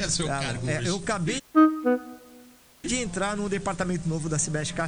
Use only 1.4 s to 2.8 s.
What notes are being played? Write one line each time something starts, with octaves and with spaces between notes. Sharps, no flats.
D#4
B3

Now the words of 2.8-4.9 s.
de entrar num departamento novo da CBSK